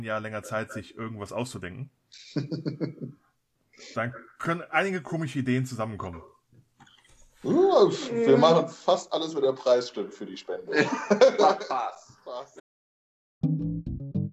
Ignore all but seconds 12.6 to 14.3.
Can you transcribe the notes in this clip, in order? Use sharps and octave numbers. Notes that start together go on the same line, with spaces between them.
D#3 E3 C4 D4
G#1 C#2 E3 D4
F#1 C2
C#3
G#2 D3 G3